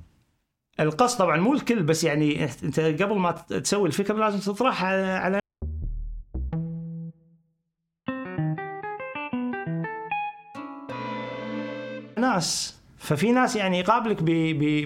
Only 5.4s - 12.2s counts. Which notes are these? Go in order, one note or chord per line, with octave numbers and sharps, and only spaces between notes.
D#2
D#1
C2
E3
C4
F#3
D#3
G4
G#4
C5
D4
B3
G4
E3
A4
G#5
C#4 D4 E4
B2 A3 D4 C5 B5